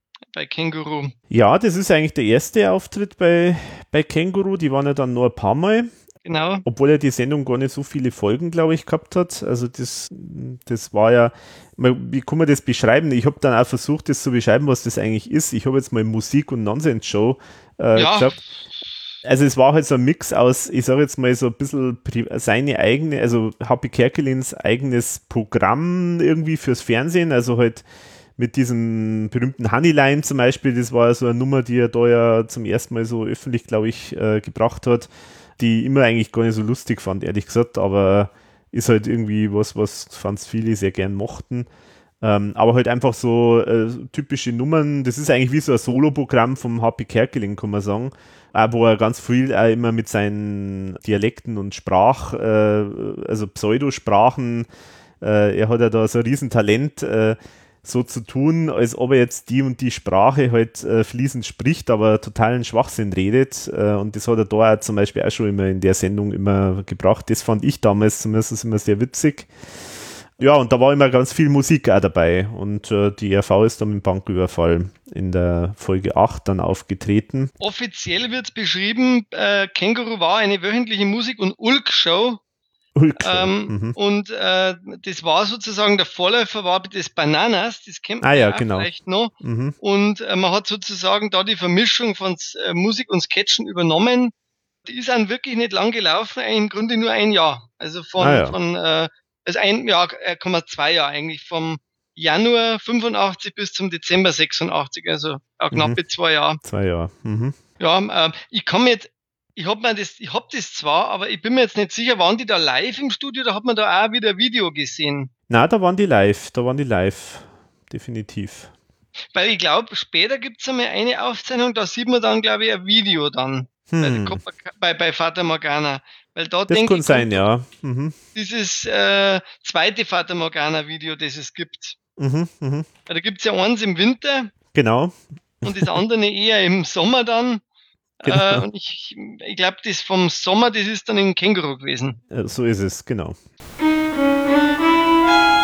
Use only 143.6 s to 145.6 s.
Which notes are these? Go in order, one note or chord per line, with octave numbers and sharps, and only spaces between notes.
D#4
C#4
D4
E4
F5 G#5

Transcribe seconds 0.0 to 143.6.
bei Känguru. Ja, das ist eigentlich der erste Auftritt bei, bei Känguru. Die waren ja dann nur ein paar Mal, Genau. obwohl ja die Sendung gar nicht so viele Folgen, glaube ich, gehabt hat. Also das, das war ja, wie kann man das beschreiben? Ich habe dann auch versucht, das zu beschreiben, was das eigentlich ist. Ich habe jetzt mal Musik- und Nonsens-Show äh, Ja. gesagt. Also es war halt so ein Mix aus, ich sage jetzt mal so ein bisschen seine eigene, also Happy Kerkelins eigenes Programm irgendwie fürs Fernsehen, also halt mit diesem berühmten Honeyline zum Beispiel, das war so eine Nummer, die er da ja zum ersten Mal so öffentlich, glaube ich, äh, gebracht hat, die ich immer eigentlich gar nicht so lustig fand, ehrlich gesagt, aber ist halt irgendwie was, was ganz viele sehr gern mochten. Ähm, aber halt einfach so äh, typische Nummern, das ist eigentlich wie so ein Soloprogramm vom Happy Kerkeling, kann man sagen. Auch wo er ganz viel auch immer mit seinen Dialekten und Sprach, äh, also Pseudosprachen, äh, er hat ja da so ein Riesentalent, äh, so zu tun, als ob er jetzt die und die Sprache halt äh, fließend spricht, aber totalen Schwachsinn redet. Äh, und das hat er da zum Beispiel auch schon immer in der Sendung immer gebracht. Das fand ich damals zumindest immer sehr witzig. Ja, und da war immer ganz viel Musik auch dabei. Und äh, die RV ist dann mit dem Banküberfall in der Folge 8 dann aufgetreten. Offiziell wird beschrieben, äh, Känguru war eine wöchentliche Musik- und Ulk-Show. Ähm, mhm. Und äh, das war sozusagen der Vorläufer war des Bananas, das kennt man Ah ja, genau. vielleicht noch. Mhm. Und äh, man hat sozusagen da die Vermischung von äh, Musik und Sketchen übernommen. Die ist dann wirklich nicht lang gelaufen, im Grunde nur ein Jahr. Also von, Ah ja. von äh, also ein Jahr, äh, zwei Jahre eigentlich, vom Januar 85 bis zum Dezember 86, also Mhm. knappe zwei Jahre. Zwei Jahre. Mhm. Ja, ähm, ich kann mir jetzt, ich hab mir das, ich hab das zwar, aber ich bin mir jetzt nicht sicher, waren die da live im Studio, da hat man da auch wieder Video gesehen. Na, da waren die live. Da waren die live. Definitiv. Weil ich glaube, später gibt es einmal eine Aufzeichnung, da sieht man dann, glaube ich, ein Video dann. Hm. Bei, bei, bei Vater Morgana. Weil da Das kann ich, sein, ja. Mhm. dieses äh, zweite Vater Morgana-Video, das es gibt. Mhm, mhm. Da gibt es ja eins im Winter Genau. und das andere eher im Sommer dann. Genau. Äh, und ich, ich glaube, das vom Sommer, das ist dann im Känguru gewesen. Äh, So ist es, genau.